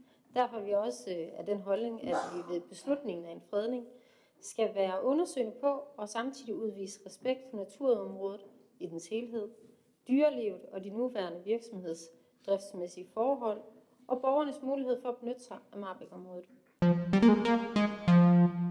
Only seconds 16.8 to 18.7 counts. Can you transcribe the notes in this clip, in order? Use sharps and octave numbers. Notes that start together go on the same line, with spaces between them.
F3
G3
A#3
G#3
A#3
G#3
F3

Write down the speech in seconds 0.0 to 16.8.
Derfor er vi også øh, af den holdning, at vi ved beslutningen af en fredning skal være undersøgende på og samtidig udvise respekt for naturområdet i dens helhed, dyrelivet og de nuværende virksomhedsdriftsmæssige forhold og borgernes mulighed for at benytte sig af Marbæk-området.